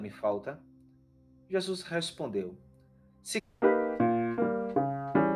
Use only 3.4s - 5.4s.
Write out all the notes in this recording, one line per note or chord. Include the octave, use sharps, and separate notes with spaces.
A#3 D#4 G4 B4
A#2
G3 A#3
C#3
E3 G3 C#4 G#4